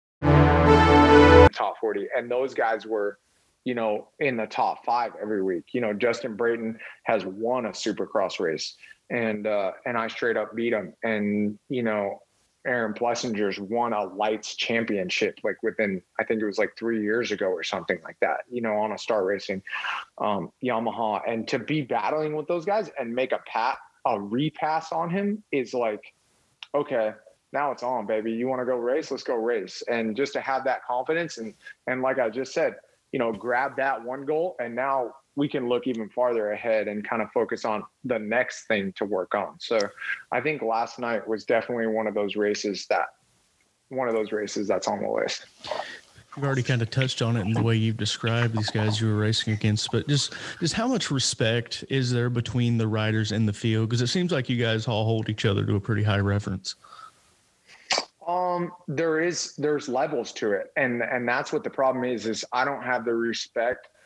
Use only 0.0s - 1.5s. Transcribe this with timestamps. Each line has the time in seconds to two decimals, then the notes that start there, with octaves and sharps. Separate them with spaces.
0.21 E2 D3
0.65 A4
1.07 B4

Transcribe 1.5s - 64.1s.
top 40 and those guys were you know in the top 5 every week. You know, Justin Brayton has won a supercross race and uh and I straight up beat him and you know Aaron Plessinger's won a lights championship like within I think it was like three years ago or something like that, you know, on a star racing um, Yamaha. And to be battling with those guys and make a pat a repass on him is like, okay, now it's on, baby. You want to go race? Let's go race. And just to have that confidence and and like I just said, you know, grab that one goal and now we can look even farther ahead and kind of focus on the next thing to work on. So I think last night was definitely one of those races that one of those races that's on the list. You've already kind of touched on it in the way you've described these guys you were racing against, but just just how much respect is there between the riders in the field? Because it seems like you guys all hold each other to a pretty high reference. Um, there is there's levels to it, and and that's what the problem is. Is I don't have the respect